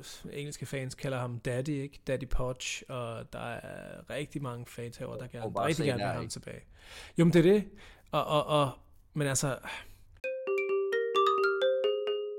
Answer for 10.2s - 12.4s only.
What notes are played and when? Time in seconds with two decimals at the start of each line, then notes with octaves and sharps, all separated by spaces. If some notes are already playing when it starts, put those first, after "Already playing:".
10.24 C5 D#7
10.47 G4
10.58 D7
10.69 G4
10.92 A#4 A#6
11.15 G4 D6
11.27 D#6
11.38 G4
11.44 F6
11.62 C5
11.84 G#4
12.07 G#4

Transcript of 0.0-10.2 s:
engelske fans kalder ham Daddy, ikke? Daddy Poch, og der er rigtig mange fans herover der gerne, rigtig gerne vil have ham tilbage. Jo, men det er det, og, og, og men altså,